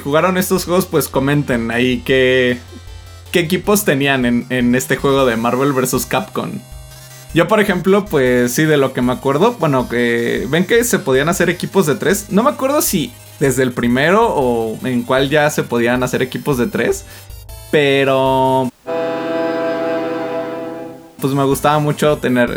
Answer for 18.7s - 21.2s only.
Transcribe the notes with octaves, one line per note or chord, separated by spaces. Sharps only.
G#2 C3 E3 B3 E4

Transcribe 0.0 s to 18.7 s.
jugaron estos juegos pues comenten ahí qué, qué equipos tenían en, en este juego de Marvel vs. Capcom. Yo, por ejemplo, pues sí, de lo que me acuerdo, bueno, que ven que se podían hacer equipos de tres. No me acuerdo si desde el primero o en cuál ya se podían hacer equipos de tres. Pero